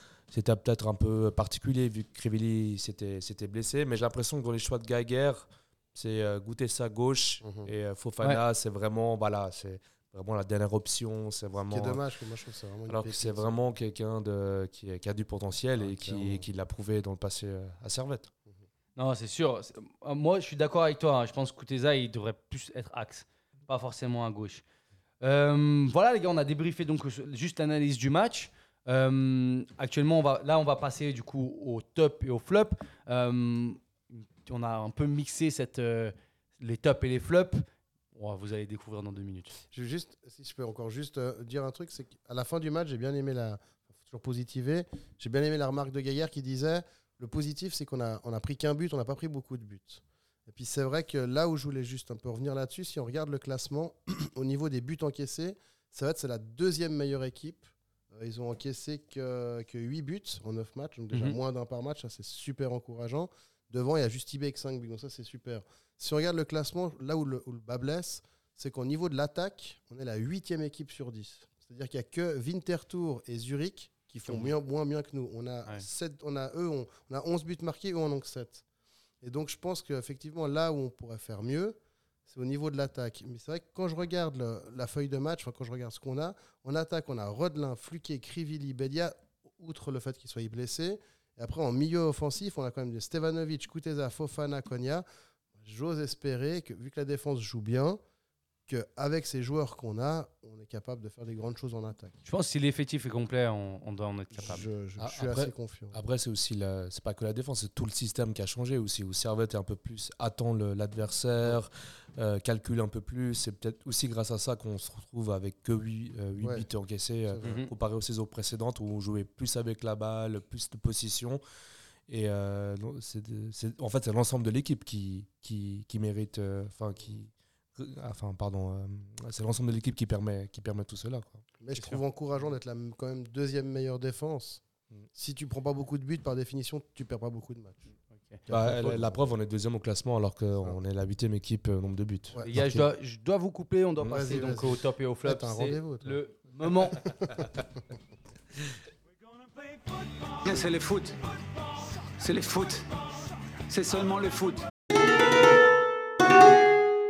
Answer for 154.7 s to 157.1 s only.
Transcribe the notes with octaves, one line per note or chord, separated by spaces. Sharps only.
G#4
A4
A#4
B4
A#4
A4
F#4
G4
G#4